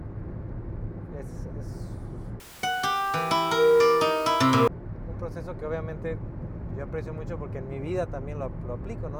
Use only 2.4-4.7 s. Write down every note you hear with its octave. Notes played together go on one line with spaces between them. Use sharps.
F#5
G4
E3
E4
A#4
D5
D#4
E4
C3
A#2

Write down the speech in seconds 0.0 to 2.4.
es, es